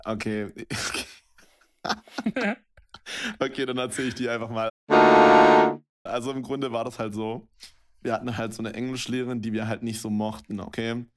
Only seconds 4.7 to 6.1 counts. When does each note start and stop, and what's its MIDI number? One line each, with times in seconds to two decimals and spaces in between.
4.91 5.70 50
4.91 5.70 57
4.91 5.70 58
4.91 5.70 63
4.91 5.70 65
4.91 5.70 66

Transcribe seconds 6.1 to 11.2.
Also im Grunde war das halt so. Wir hatten halt so eine Englischlehrerin, die wir halt nicht so mochten, okay?